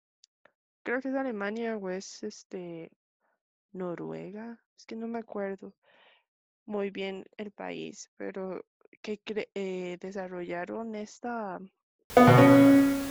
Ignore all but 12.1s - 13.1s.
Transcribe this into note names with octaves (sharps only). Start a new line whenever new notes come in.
B3
B2
C#4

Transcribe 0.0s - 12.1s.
Creo que es Alemania o es este Noruega, es que no me acuerdo muy bien el país, pero que eh, desarrollaron esta,